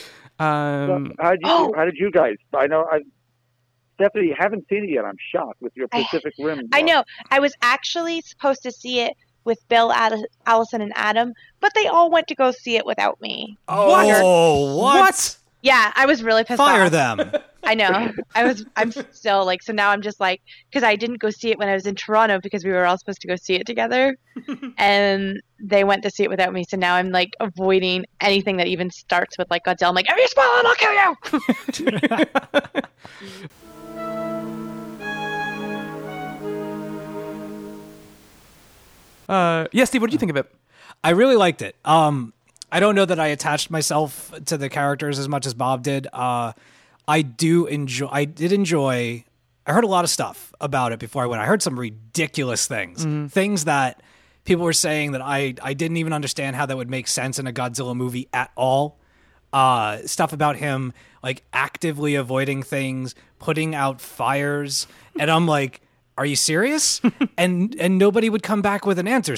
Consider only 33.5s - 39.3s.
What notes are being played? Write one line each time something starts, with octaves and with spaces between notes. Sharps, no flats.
D#3 A3 E4
E5
D#3 G#3 C#4 G#5
F#5
D#3 G#3 D#4 G#4